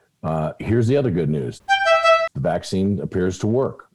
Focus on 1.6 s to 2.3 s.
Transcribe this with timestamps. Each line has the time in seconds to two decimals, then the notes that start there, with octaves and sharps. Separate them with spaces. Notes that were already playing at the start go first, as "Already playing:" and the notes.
1.69 G5
1.85 E5
2.03 E5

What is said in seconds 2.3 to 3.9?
The vaccine appears to work.